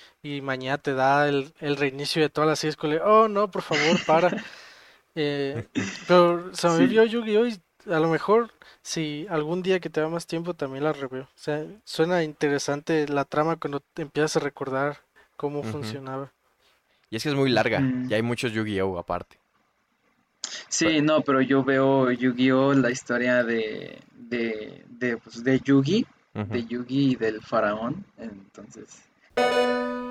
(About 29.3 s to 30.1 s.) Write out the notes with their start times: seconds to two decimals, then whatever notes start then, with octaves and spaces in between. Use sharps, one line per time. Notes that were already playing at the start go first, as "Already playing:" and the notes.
29.37 B3 D5 F#5
29.51 B4 D5